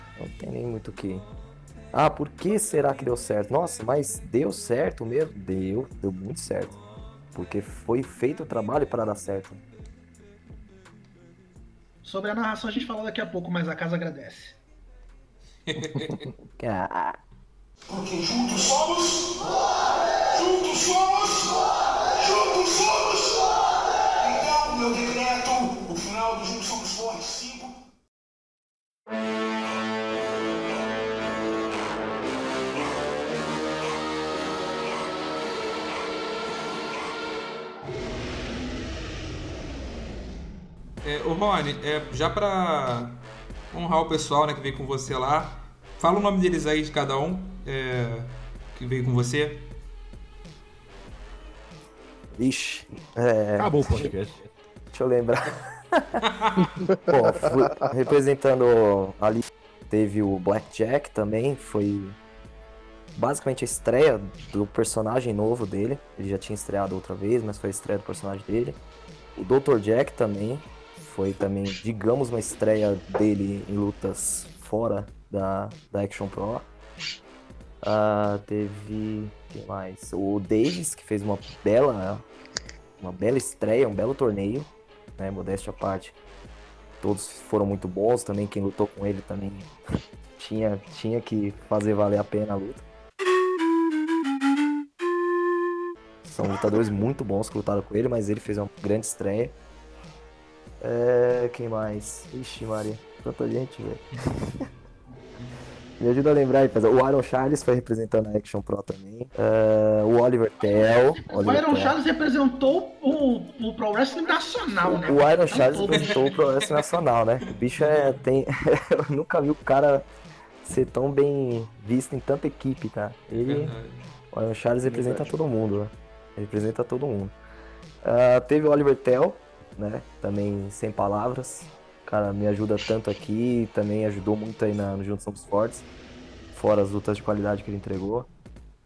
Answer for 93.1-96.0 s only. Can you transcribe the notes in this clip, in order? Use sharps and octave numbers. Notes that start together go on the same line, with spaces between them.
G4
F#4
E4
D#4
E4
C#4
C#4
D4
F4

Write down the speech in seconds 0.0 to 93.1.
Não tem nem muito o que. Ah, por que será que deu certo? Nossa, mas deu certo mesmo? Deu, deu muito certo. Porque foi feito o trabalho para dar certo. Sobre a narração a gente fala daqui a pouco, mas a casa agradece. Porque juntos somos. Juntos somos. É, ô Rony, é, já pra honrar o pessoal né, que veio com você lá, fala o nome deles aí de cada um é, que veio com você. Ixi, é, Acabou o podcast. deixa eu lembrar. Bom, fui- representando ali, teve o Blackjack também, foi basicamente a estreia do personagem novo dele. Ele já tinha estreado outra vez, mas foi a estreia do personagem dele. O Dr. Jack também foi também, digamos, uma estreia dele em lutas fora da, da Action Pro. Ah, teve. Quem mais? O Davis, que fez uma bela. Uma bela estreia, um belo torneio, né? Modéstia à parte. Todos foram muito bons também. Quem lutou com ele também tinha, tinha que fazer valer a pena a luta.